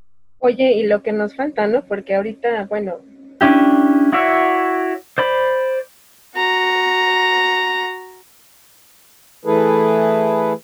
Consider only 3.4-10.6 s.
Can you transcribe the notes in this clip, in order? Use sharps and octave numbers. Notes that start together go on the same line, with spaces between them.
C#4 D4 E4 G4
E4 F#4 C#5 D5 E5
C5 D5 B5
F#4 A#5
E3 A3 E4 G#4 A4 B4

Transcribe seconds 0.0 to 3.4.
Oye, y lo que nos falta, ¿no? Porque ahorita, bueno,